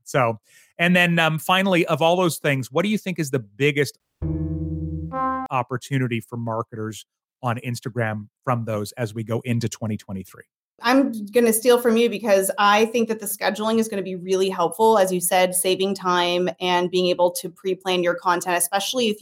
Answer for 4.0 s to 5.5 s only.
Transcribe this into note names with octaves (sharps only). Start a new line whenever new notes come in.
E2 D#3 E3
C4